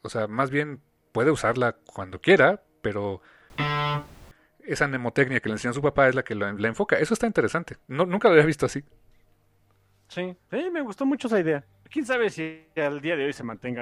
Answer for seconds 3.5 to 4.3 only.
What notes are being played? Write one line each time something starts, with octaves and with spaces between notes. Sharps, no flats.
D3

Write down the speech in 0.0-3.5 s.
O sea, más bien puede usarla cuando quiera, pero